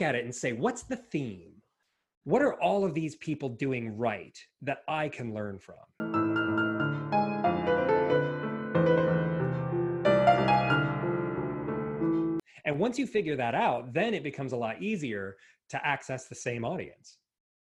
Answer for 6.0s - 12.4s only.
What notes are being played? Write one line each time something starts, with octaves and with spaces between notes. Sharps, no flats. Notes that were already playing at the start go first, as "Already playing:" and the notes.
Already playing: E3 A3 F6
A2 E6
F6
A2
F6
D3 F6
G#3 G#5
F2 F5
B4
C4
A4
D3 B4
A3
E2 C5
B4
C5
E2
C3
F3
C2 D5
F5
C2
G#5
D3 F6
F3
D2
A3
E3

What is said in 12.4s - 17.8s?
And once you figure that out, then it becomes a lot easier to access the same audience.